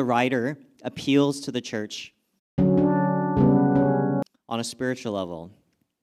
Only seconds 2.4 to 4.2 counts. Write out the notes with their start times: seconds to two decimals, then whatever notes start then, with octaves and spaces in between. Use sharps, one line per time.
2.58 D3 F#3 C#4
2.78 D4
3.37 C#3 G3 B3
3.75 C#4